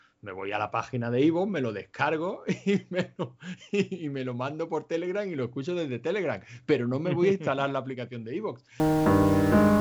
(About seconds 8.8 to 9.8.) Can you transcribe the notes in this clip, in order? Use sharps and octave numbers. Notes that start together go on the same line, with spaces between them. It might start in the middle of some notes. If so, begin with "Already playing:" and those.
Already playing: D#3
G2
G#3